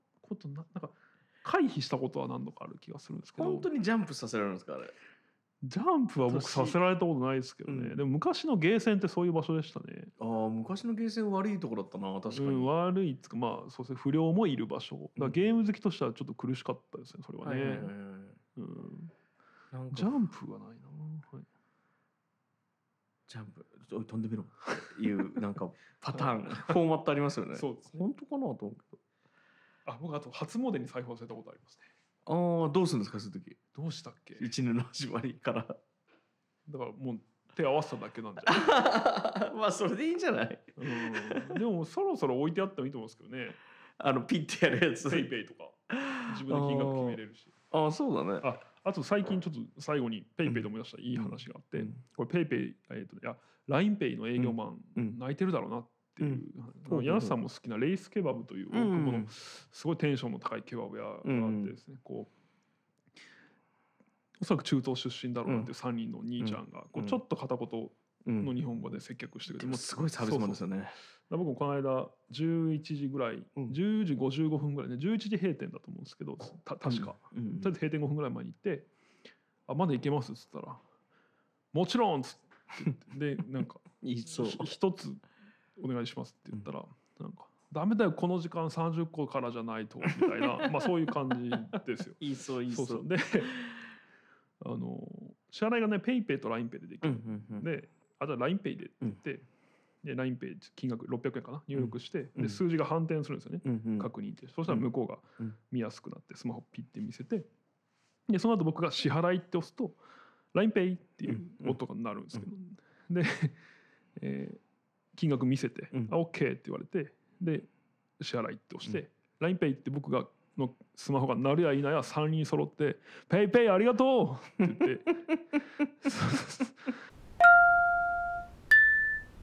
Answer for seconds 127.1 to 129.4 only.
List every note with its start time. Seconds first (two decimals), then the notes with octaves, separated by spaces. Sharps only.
127.40 F5 F6
128.71 A6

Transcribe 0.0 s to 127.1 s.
ことななんか回避したことは何度かある気がするんですけど。本当にジャンプさせられるんですかあれ？ジャンプは僕年させられたことないですけどね、うん。でも昔のゲーセンってそういう場所でしたね。ああ昔のゲーセン悪いところだったな確かに、うん、悪いっつうかまあそうですね不良もいる場所。だゲーム好きとしてはちょっと苦しかったですねそれはね、ジャンプがないな、はい、ジャンプおい飛んでみろ。っていうなんか パターン。フォーマットありますよね。そうですね。本当かなと思うけど。あ僕あと初詣に財布忘れたことありますね。ああどうするんですかそういう時。どうしたっけ？一年の始まりから。だからもう手合わせただけなんじゃない？まあそれでいいんじゃない？うん、でもそろそろ置いてあってもいいと思うんですけどねあのピッてやるやつ。ペイペイとか。自分で金額決めれるし。ああそうだね。ああと最近ちょっと最後にペイペイで思い出したいい話があって、うん。これペイペイえっ、といや LINEPay の営業マン、うん。泣いてるだろうなっていう、うん。柳瀬さんも好きなレイスケバブという大久保のうんすごいテンションの高いケバブ屋があってですね、こう おそらく中東出身だろうなっていう3人の兄ちゃんが、こうちょっと片言うん の日本語で接客してくれて、でもすごいサービスマンですよね。僕もこの間11時ぐらい、うん。10時55分ぐらいね11時閉店だと思うんですけどた確か、うん。うん。とりあえず閉店5分ぐらい前に行って「あまだ行けます」っつったら「もちろん」っつってでなんか 一つお願いしますって言ったら、なんか「ダメだよこの時間30個からじゃないと」みたいな まあそういう感じ ですよ。いいそういいそう。うそそう。であの 支払いがね PayPay と LINEPay でできうんる、うんうん。で あじゃあ LINEPay でって言って、で LINEPay 金額600円かな？入力して、うん。で数字が反転するんですよね、うんうん。確認ってそしたら向こうがうん。見やすくなってスマホピッて見せてでその後僕が支払いって押すと LINEPay っていう音が鳴るんですけど、で、えー金額見せて「うん。あ OK」って言われてで 支払いって押して、LINEPay って僕がのスマホが鳴るや否や3人揃って「ペイペイありがとう!」って言って そ